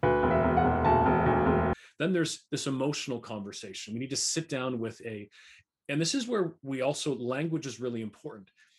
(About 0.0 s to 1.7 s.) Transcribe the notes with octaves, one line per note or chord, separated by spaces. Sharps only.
D2 B4
E1
E5
E1
F#5
E1
D2 A5
E1
D2
E1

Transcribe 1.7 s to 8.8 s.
then there's this emotional conversation we need to sit down with a and this is where we also language is really important